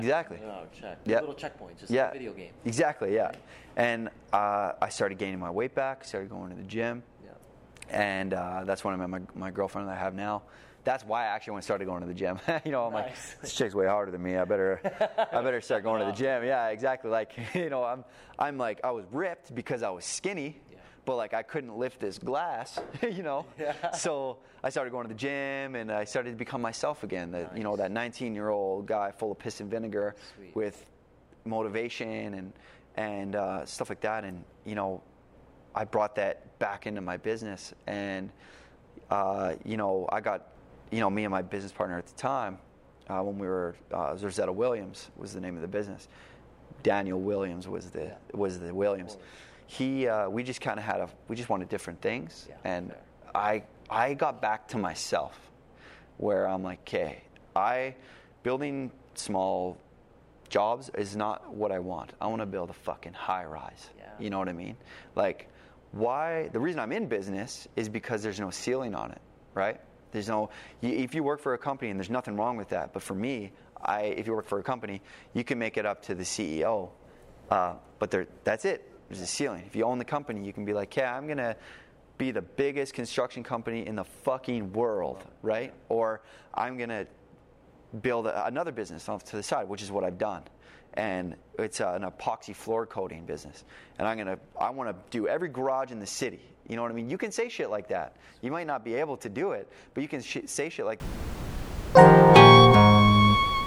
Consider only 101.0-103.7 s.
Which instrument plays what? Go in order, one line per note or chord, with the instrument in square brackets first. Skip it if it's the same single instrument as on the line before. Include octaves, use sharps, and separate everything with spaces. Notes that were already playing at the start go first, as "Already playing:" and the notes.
[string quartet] D#3 F3 G4 [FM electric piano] C5 F#5 A#5
[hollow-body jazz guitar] A#2 G4 G#5 [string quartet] C#6
[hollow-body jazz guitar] G#2 [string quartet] C#6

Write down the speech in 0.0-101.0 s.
Exactly. Another hour. Check. Yeah. Little checkpoints. Just yeah. like a video game. Exactly, yeah. And uh, I started gaining my weight back, started going to the gym, Yeah. and uh, that's when I met my, my girlfriend that I have now. That's why I actually when I started going to the gym. you know, I'm Nice. like, this chick's way harder than me. I better, I better start going to the gym. Yeah, exactly. Like, you know, I'm, I'm like, I was ripped because I was skinny, Yeah. but like I couldn't lift this glass. you know, Yeah. so I started going to the gym and I started to become myself again. That you know, that 19 year old guy full of piss and vinegar Sweet. with motivation and and uh, stuff like that. And you know, I brought that back into my business, and uh, you know, I got you know me and my business partner at the time uh, when we were uh, Rosetta Williams was the name of the business. Daniel Williams was the Yeah. was the Williams. He uh, we just kind of had a we just wanted different things, Yeah, and fair. I I got back to myself where I'm like, okay, I building small jobs is not what I want. I want to build a fucking high rise. Yeah. You know what I mean? Like, why? The reason I'm in business is because there's no ceiling on it, right? There's no. If you work for a company, and there's nothing wrong with that, but for me, I if you work for a company, you can make it up to the CEO, uh, but there, that's it. There's a ceiling. If you own the company, you can be like, yeah, I'm gonna be the biggest construction company in the fucking world, right? Or I'm gonna build a, another business off to the side, which is what I've done. And it's uh, an epoxy floor coating business. And I'm gonna, I want to do every garage in the city. You know what I mean? You can say shit like that. You might not be able to do it, but you can sh- say shit like